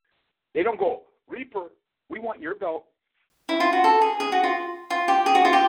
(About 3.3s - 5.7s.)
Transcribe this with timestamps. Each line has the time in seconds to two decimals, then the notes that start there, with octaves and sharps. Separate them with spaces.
3.49 E4
3.60 F4
3.73 F#4
3.84 A4
4.01 G#4
4.20 G#4
4.32 F#4
4.43 F4
4.90 F4
5.08 G4
5.26 G#4
5.35 F#4
5.45 F4
5.53 G4